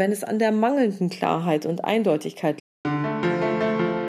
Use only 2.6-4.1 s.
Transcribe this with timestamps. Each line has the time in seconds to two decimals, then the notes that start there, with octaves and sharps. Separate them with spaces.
2.85 D3
3.04 A3
3.23 F3
3.41 A3
3.61 A3
3.79 F3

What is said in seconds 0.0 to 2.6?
wenn es an der mangelnden Klarheit und Eindeutigkeit